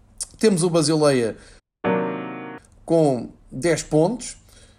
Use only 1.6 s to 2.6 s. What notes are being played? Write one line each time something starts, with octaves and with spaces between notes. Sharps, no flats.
C3 D#3 F#3 A#3 D4